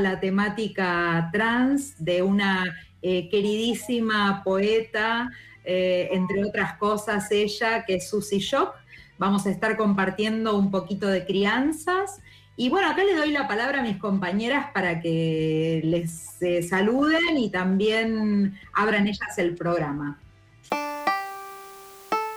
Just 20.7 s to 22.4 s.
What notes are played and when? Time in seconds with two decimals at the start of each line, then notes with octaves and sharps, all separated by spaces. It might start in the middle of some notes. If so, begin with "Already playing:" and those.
20.72 D4
21.07 G4
22.12 A4